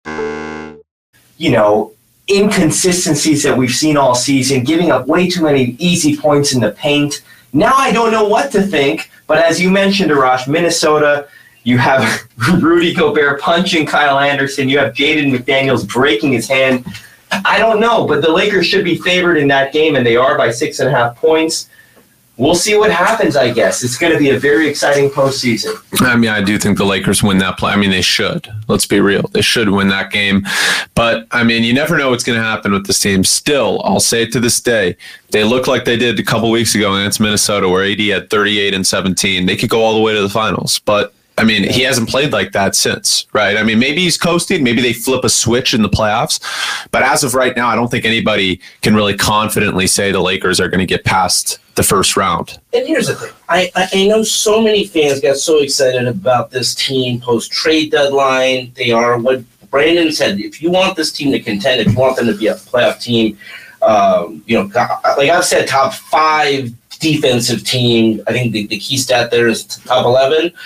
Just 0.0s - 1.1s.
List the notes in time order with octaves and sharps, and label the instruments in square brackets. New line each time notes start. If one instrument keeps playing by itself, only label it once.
[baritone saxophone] D#2
[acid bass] A4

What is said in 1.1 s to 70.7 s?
you know, inconsistencies that we've seen all season, giving up way too many easy points in the paint. Now I don't know what to think, but as you mentioned, Arash, Minnesota, you have Rudy Gobert punching Kyle Anderson, you have Jaden McDaniels breaking his hand. I don't know, but the Lakers should be favored in that game, and they are by six and a half points we'll see what happens. I guess it's going to be a very exciting postseason. I mean, I do think the Lakers win that play. I mean, they should. Let's be real; they should win that game. But I mean, you never know what's going to happen with this team. Still, I'll say it to this day, they look like they did a couple weeks ago against Minnesota, where AD had 38 and 17. They could go all the way to the finals, but I mean, he hasn't played like that since, right? I mean, maybe he's coasting, maybe they flip a switch in the playoffs, but as of right now, I don't think anybody can really confidently say the Lakers are going to get past the first round. And here's the thing: I, I know so many fans got so excited about this team post trade deadline. They are what Brandon said. If you want this team to contend, if you want them to be a playoff team, um, you know, like I've said, top five defensive team. I think the, the key stat there is top eleven.